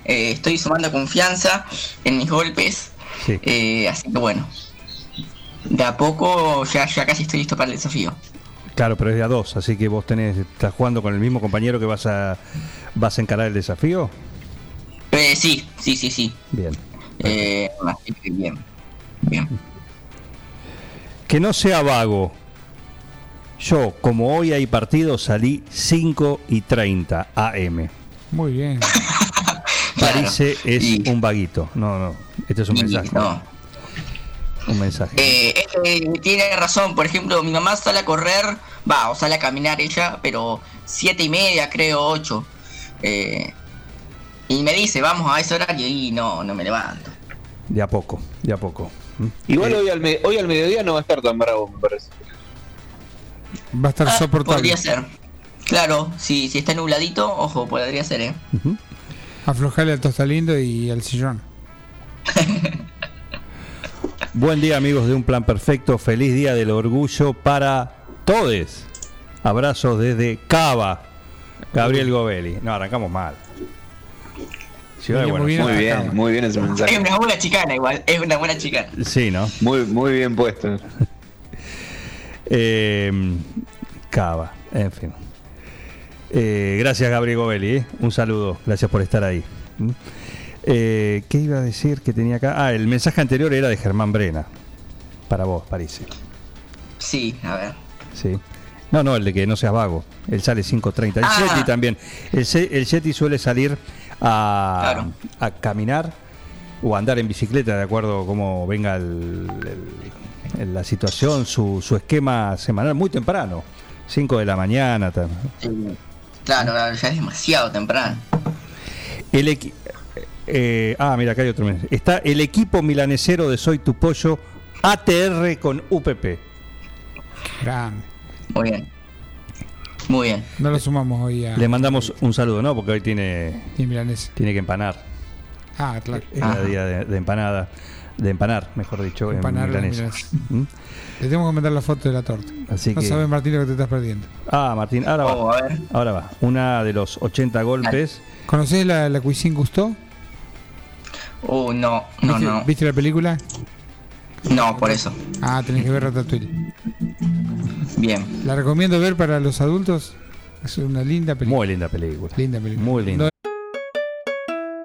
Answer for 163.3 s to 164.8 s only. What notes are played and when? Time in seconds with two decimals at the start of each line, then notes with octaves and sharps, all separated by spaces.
163.44 G#4
163.74 C#5
163.95 D5
164.27 C#5
164.48 E4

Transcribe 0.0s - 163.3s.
Eh, estoy sumando confianza en mis golpes. Sí. eh, así que bueno. De a poco ya, ya casi estoy listo para el desafío. Claro, pero es de a dos, así que vos tenés, estás jugando con el mismo compañero que vas a vas a encarar el desafío. Eh, sí, sí, sí, sí. Bien. Eh, bien. Bien. Que no sea vago. Yo, como hoy hay partido, salí 5 y 30 AM. Muy bien. Claro. Parece es Y- un vaguito. No, no. Este es un y mensaje. no. Un mensaje. Eh, es que tiene razón, por ejemplo, mi mamá sale a correr, va, o sale a caminar ella, pero siete y media, creo, ocho. Eh, y me dice, vamos a ese horario y no, no me levanto. De a poco, de a poco. ¿Mm? Igual Eh, hoy, al me- hoy al mediodía no va a estar tan bravo, me parece. Va a estar Ah, soportable. podría ser. Claro, si, si está nubladito, ojo, podría ser, ¿eh? ujú. Aflojale al tostalindo y al sillón. Buen día, amigos de Un Plan Perfecto. Feliz día del orgullo para todos. Abrazos desde Cava. Gabriel Govelli. No, arrancamos mal. Ciudad Buenos bien. Muy bien, muy bien ese Es mensaje. una buena chicana igual, es una buena chicana. Sí, ¿no? Muy, muy bien puesto. Eh, Cava, en fin. Eh, gracias, Gabriel Govelli. ¿eh? Un saludo. Gracias por estar ahí. ¿Mm? Eh, ¿Qué iba a decir que tenía acá? Ah, el mensaje anterior era de Germán Brena. Para vos, parece. Sí, a ver. Sí. No, no, el de que no seas vago. Él sale 5.30. El Ah. Yeti también. El, el Yeti suele salir a, Claro. a caminar o a andar en bicicleta, de acuerdo a cómo venga el- la situación, su, su esquema semanal, muy temprano. 5 de la mañana. Claro, ya es demasiado temprano. El equi- eh, ah, mira, acá hay otro mensaje. Está el equipo milanesero de Soy Tu Pollo ATR con UPP. Grande. Muy bien. Muy bien. No lo sumamos hoy a Le mandamos un saludo, ¿no? Porque hoy tiene, tiene que empanar. Ah, claro. El día de, de empanada. De empanar, mejor dicho, Empanar en milanesa. ¿Mm? Le tengo que mandar la foto de la torta. Así No que. sabes, Martín, lo que te estás perdiendo. Ah, Martín, ahora Oh, va. a ver. Ahora va. Una de los 80 golpes. ¿Conocés la, la Cuisine Gusto? Uh, no, no, ¿Viste, no. ¿Viste la película? No, por eso. Ah, tenés que ver Ratatouille. Bien. La recomiendo ver para los adultos. Es una linda película. Muy linda película. linda película. Muy linda. No